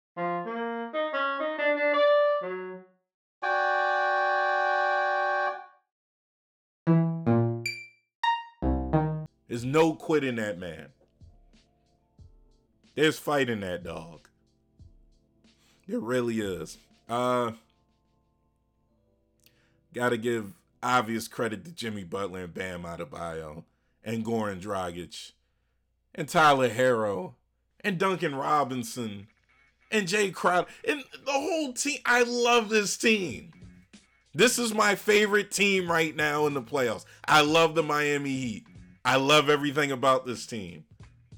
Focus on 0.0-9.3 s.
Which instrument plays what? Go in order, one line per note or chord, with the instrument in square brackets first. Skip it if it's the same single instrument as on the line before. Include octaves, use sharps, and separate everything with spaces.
[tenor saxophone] F3
A#3
D#4
C#4
D#4
D4
D4
D5
F#3
[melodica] F#4 D5 G5 G#5
[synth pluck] E3
A#2
D7
A#5
C2
D#3